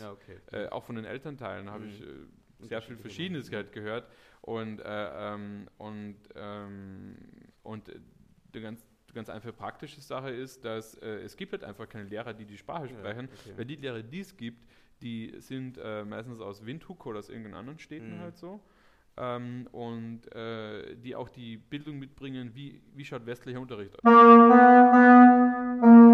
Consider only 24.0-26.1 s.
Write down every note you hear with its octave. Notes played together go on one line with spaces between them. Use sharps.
A#3
B3
B3
A#3